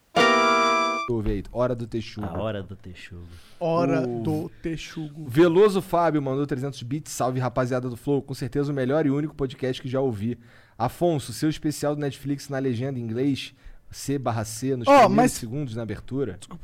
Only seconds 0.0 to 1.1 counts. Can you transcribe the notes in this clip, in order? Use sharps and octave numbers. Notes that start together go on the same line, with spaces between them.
A#3 B3 E4 G4 A#4 F5 D6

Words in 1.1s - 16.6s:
ouve aí, Hora do Texugo. A hora do texugo. Hora O- do Texugo. Veloso Fábio mandou 300 bits. Salve, rapaziada do Flow. Com certeza o melhor e único podcast que já ouvi. Afonso, seu especial do Netflix na legenda em inglês, C barra C, nos Ó, primeiros mas- segundos na abertura.